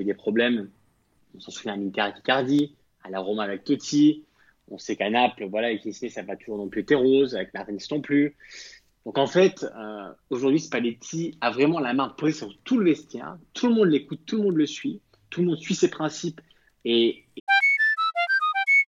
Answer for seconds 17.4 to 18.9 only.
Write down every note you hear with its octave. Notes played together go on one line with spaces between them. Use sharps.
G5
C#7
A6
E6
F5
G6
D#6
G5
C#7